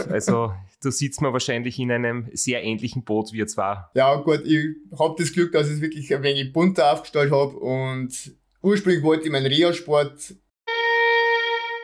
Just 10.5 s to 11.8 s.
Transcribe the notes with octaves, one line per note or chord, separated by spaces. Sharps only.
A#4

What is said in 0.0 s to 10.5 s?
Also da sitzt man wahrscheinlich in einem sehr ähnlichen Boot wie ihr zwar. Ja, gut, ich habe das Glück, dass ich es wirklich ein wenig bunter aufgestellt habe und ursprünglich wollte ich meinen Reha-Sport